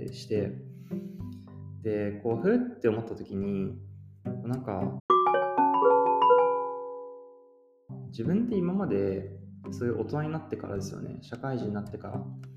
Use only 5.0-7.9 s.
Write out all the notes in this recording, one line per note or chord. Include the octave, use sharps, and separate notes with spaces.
F#4 D6
G#5
C#5
G#5
C#4 A5
B5
G#4 B4
A5
F#4 A5
B5
B4
G#5